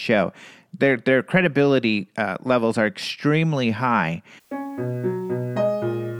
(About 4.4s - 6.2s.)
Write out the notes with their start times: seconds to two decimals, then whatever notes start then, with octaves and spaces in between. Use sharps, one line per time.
4.51 C#4
4.77 B2
5.04 F#3
5.29 B2
5.55 G#3 D#5
5.82 A#2